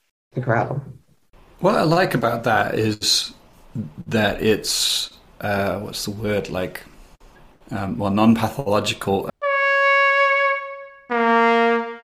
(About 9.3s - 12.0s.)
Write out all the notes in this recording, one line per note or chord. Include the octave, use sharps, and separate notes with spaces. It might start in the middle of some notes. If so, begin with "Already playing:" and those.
C#5
A#3